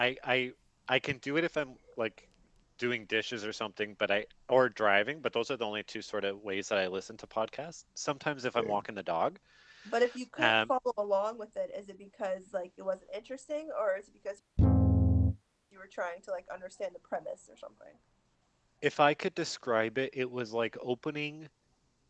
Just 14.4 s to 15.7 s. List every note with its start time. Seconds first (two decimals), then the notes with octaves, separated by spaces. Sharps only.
14.59 E2 G#2 C4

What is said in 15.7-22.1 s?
you were trying to like understand the premise or something? if I could describe it, it was like opening